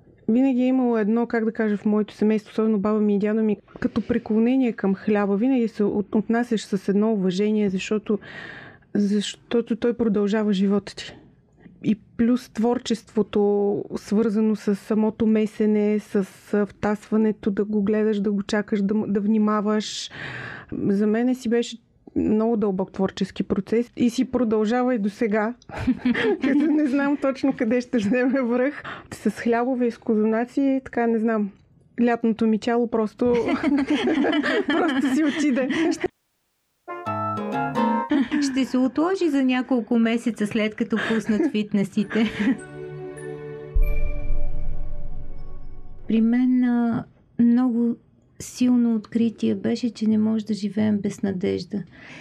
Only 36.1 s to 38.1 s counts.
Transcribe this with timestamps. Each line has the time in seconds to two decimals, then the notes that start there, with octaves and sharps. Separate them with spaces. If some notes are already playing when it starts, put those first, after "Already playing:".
36.88 D3 F4
37.06 G#2 E5 A5 E6
37.37 D#2 G#3
37.52 D2 C4 A#4 F5 G#5
37.75 A3 B3 D4 A4 C5 A#5